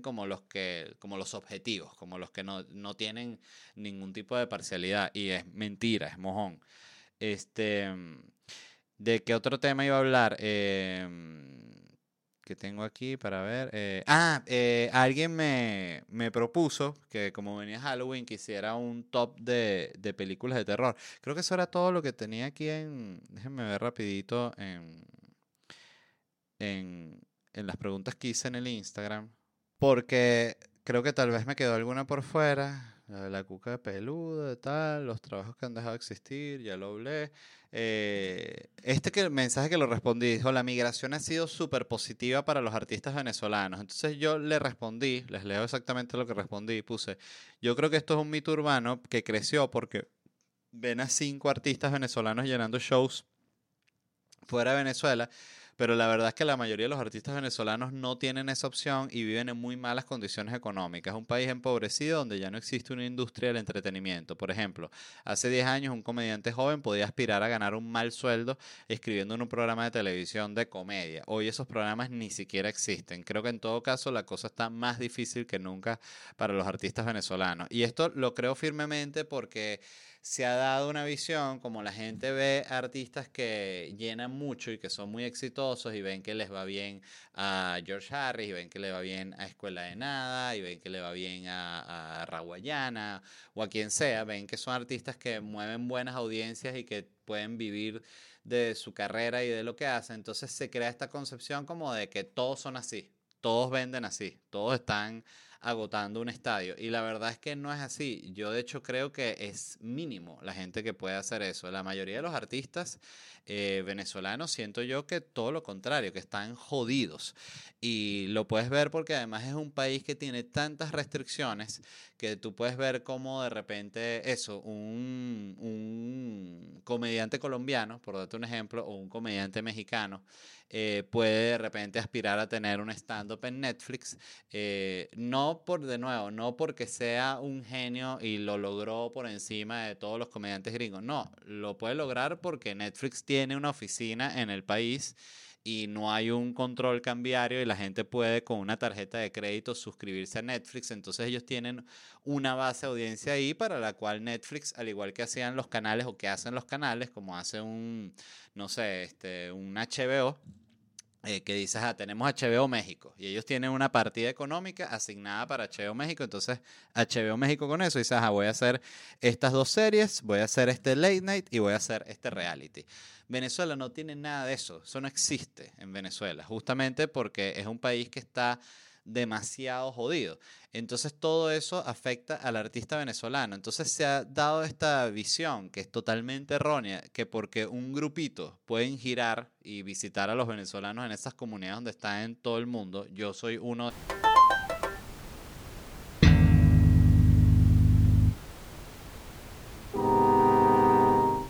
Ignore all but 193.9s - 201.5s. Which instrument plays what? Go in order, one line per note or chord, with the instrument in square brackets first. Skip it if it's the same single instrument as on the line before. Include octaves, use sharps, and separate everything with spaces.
[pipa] G3
A4
C6
G5
E5
G3
[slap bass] G#1 E2 D3
[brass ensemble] G#2 C3 D#3 B3 G4 A#5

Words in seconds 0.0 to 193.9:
como los que, como los objetivos, como los que no, no, tienen ningún tipo de parcialidad. Y es mentira, es mojón. Este, ¿De qué otro tema iba a hablar? Eh, que tengo aquí para ver. Eh, ah, eh, alguien me, me, propuso que como venía Halloween quisiera un top de, de, películas de terror. Creo que eso era todo lo que tenía aquí en... Déjenme ver rapidito en, en, en las preguntas que hice en el Instagram. Porque creo que tal vez me quedó alguna por fuera la, cuca de peludo, tal, los trabajos que han dejado de existir, ya lo hablé. Eh, este que, mensaje que lo respondí, dijo, la migración ha sido súper positiva para los artistas venezolanos. Entonces yo le respondí, les leo exactamente lo que respondí, puse, yo creo que esto es un mito urbano que creció porque ven a cinco artistas venezolanos llenando shows fuera de Venezuela pero la verdad es que la mayoría de los artistas venezolanos no tienen esa opción y viven en muy malas condiciones económicas. Es un país empobrecido donde ya no existe una industria del entretenimiento. Por ejemplo, hace 10 años un comediante joven podía aspirar a ganar un mal sueldo escribiendo en un programa de televisión de comedia. Hoy esos programas ni siquiera existen. Creo que en todo caso la cosa está más difícil que nunca para los artistas venezolanos. Y esto lo creo firmemente porque se ha dado una visión, como la gente ve artistas que llenan mucho y que son muy exitosos y ven que les va bien a George Harris y ven que le va bien a Escuela de Nada y ven que le va bien a, a Raguayana o a quien sea, ven que son artistas que mueven buenas audiencias y que pueden vivir de su carrera y de lo que hacen. Entonces se crea esta concepción como de que todos son así, todos venden así, todos están agotando un estadio. Y la verdad es que no es así. Yo de hecho creo que es mínimo la gente que puede hacer eso. La mayoría de los artistas eh, venezolanos siento yo que todo lo contrario, que están jodidos. Y lo puedes ver porque además es un país que tiene tantas restricciones que tú puedes ver como de repente eso, un, un comediante colombiano, por darte un ejemplo, o un comediante mexicano, eh, puede de repente aspirar a tener un stand-up en Netflix. Eh, no por, de nuevo, no porque sea un genio y lo logró por encima de todos los comediantes gringos. No, lo puede lograr porque Netflix tiene una oficina en el país y no hay un control cambiario y la gente puede con una tarjeta de crédito suscribirse a Netflix. Entonces ellos tienen una base de audiencia ahí para la cual Netflix, al igual que hacían los canales o que hacen los canales, como hace un, no sé, este, un HBO, eh, que dices, ah, tenemos HBO México y ellos tienen una partida económica asignada para HBO México, entonces HBO México con eso dices, ah, voy a hacer estas dos series, voy a hacer este late night y voy a hacer este reality. Venezuela no tiene nada de eso, eso no existe en Venezuela, justamente porque es un país que está demasiado jodido. Entonces todo eso afecta al artista venezolano. Entonces se ha dado esta visión que es totalmente errónea, que porque un grupito pueden girar y visitar a los venezolanos en esas comunidades donde están en todo el mundo, yo soy uno